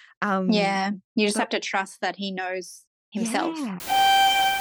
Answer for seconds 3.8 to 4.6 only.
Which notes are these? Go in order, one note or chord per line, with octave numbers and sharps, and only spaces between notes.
G5